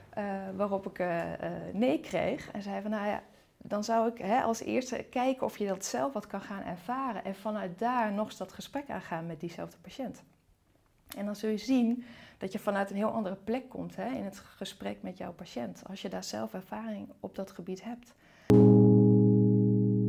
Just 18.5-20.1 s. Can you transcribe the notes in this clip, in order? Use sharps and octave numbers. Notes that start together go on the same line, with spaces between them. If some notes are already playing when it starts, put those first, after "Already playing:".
Already playing: A#2 G3 C4 D#4 G#4